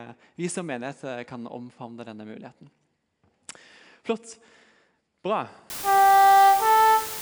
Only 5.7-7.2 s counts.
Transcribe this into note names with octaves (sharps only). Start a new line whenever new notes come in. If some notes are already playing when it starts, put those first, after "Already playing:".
G4
A4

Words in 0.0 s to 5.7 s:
vi som menighet kan omfavne denne muligheten. Flott. Bra.